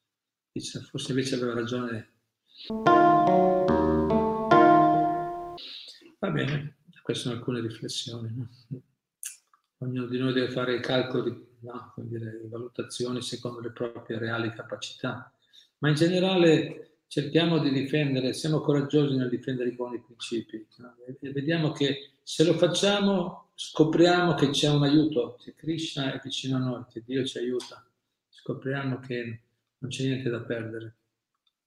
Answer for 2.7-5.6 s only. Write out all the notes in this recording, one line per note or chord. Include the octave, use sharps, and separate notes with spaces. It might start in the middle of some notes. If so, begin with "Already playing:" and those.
Already playing: A3
D#3 F4
F#3
D#2
A3
D#3 F4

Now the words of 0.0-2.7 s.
dice forse invece aveva ragione.